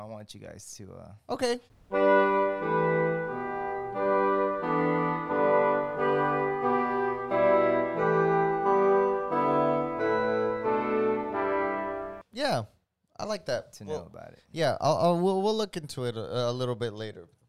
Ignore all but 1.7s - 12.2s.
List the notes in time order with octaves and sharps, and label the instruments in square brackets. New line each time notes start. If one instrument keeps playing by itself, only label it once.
[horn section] G3 D4 B4
E3 A3 G4 B4
B2 B3 G4
G3 D4 G4 B4
E3 B3 D4 A4
G2 D3 B3 D4 B4
D3 B3 G4 B4
B2 B3 G4
B2 G3 E4
E3 A3 G4 B4
G3 B3 G4 B4
D3 B3 E4
A2 A3 E4 B4
B2 A3 D4 A4
G2 G3 E4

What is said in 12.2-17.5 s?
Yeah. I like that. to Well, know about it. Yeah, I'll, I'll we'll, we'll look into it a, a little bit later.